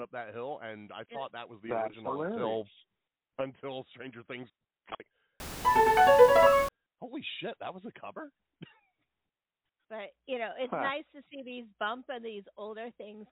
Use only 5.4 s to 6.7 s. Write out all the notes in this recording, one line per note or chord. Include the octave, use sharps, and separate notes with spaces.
A5 B5
A4
A4
F#5
C#5
B4
C#5 B5
E5
C#5 E6
C#6